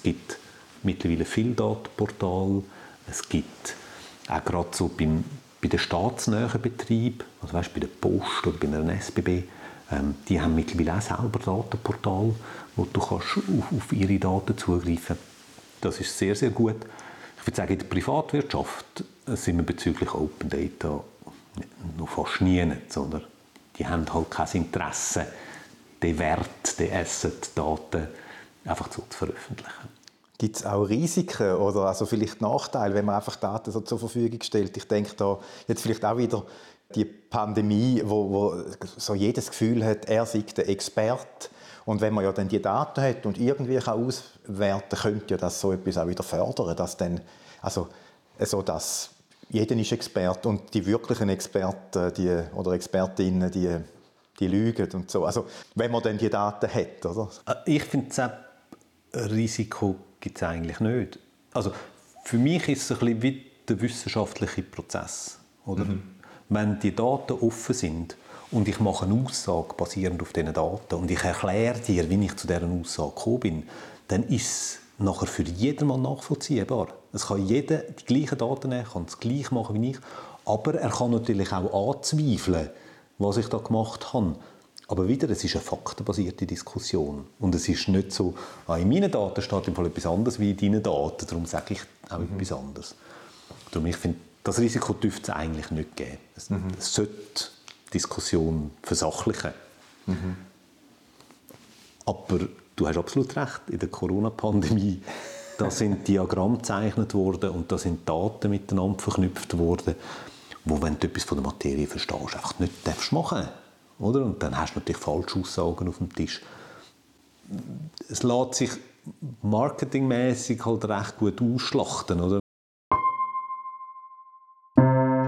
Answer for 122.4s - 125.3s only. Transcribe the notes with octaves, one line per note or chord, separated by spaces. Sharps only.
C6
C3